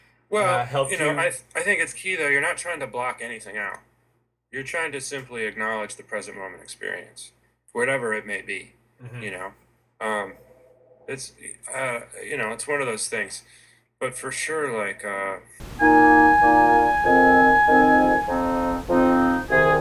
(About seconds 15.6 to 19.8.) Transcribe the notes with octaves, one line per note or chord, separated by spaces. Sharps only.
A#2 A#3 D#4 G#5
A#2 A#3 D#4
F2 D#3 C4 G#5
F2 D#3 C4
F2 F3 C4 D#4
F2 F3 C4 D#4
C2 C3 D#3 G#4